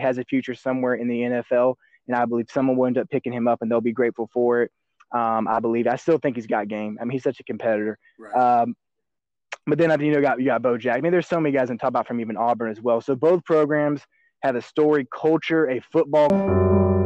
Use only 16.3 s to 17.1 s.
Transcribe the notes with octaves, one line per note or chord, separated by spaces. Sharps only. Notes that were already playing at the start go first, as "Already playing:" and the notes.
Already playing: G3 D5
F#2
G3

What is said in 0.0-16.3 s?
Has a future somewhere in the NFL, and I believe someone will end up picking him up, and they'll be grateful for it. Um, I believe. I still think he's got game. I mean, he's such a competitor. right. Um, but then I you know got you got Bo Jack. I mean, there's so many guys in top out from even Auburn as well. So both programs have a story culture, a football